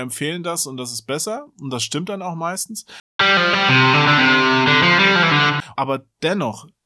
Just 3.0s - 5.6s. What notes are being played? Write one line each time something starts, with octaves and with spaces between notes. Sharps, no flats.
G3
F3
G3
C3
D3
D3
C3
D3
F3
G3
F3
E3
D3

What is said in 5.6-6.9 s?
Aber dennoch,